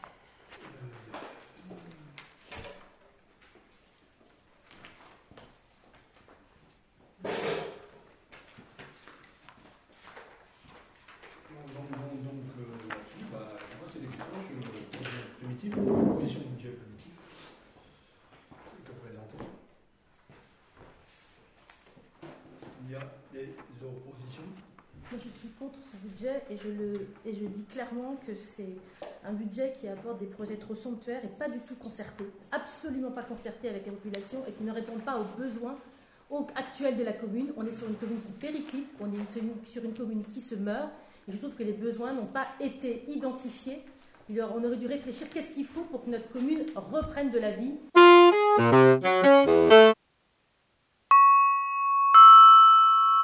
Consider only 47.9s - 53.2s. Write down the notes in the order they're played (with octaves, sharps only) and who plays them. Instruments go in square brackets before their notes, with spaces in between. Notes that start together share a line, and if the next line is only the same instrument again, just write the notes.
[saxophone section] F4
G#4
A#2
C3
F#3
C#4
E2
A3
[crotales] C#6
E6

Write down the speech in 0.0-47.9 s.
Donc, donc, donc, donc, euh, là-dessus, bah, je vois c'est des questions sur le projet primitif, la proposition de budget primitif que présentons. Est-ce qu'il y a des oppositions Moi, je suis contre ce budget et je, le, et je dis clairement que c'est un budget qui apporte des projets trop somptuaires et pas du tout concertés, absolument pas concertés avec la population et qui ne répondent pas aux besoins actuels de la commune. On est sur une commune qui périclite, on est sur une commune qui se meurt et je trouve que les besoins n'ont pas été identifiés. On aurait dû réfléchir qu'est-ce qu'il faut pour que notre commune reprenne de la vie